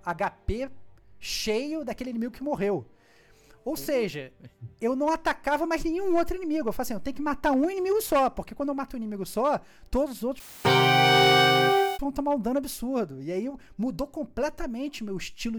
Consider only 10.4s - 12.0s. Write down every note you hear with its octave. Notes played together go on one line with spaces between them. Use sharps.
C3 D#3 G4 A#4 F#5 G5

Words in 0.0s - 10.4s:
HP cheio daquele inimigo que morreu. Ou seja, eu não atacava mais nenhum outro inimigo. Eu falei assim, eu tenho que matar um inimigo só, porque quando eu mato um inimigo só, todos os outros